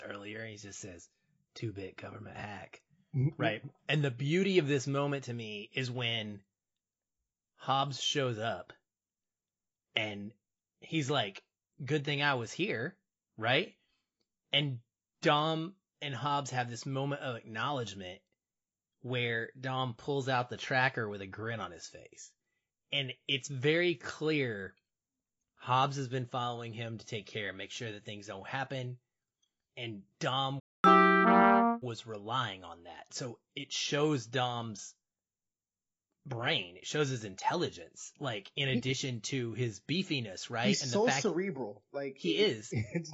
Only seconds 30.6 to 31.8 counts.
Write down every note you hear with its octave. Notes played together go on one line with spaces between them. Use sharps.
F#3 E4 G4 D6 E6
G3 A#3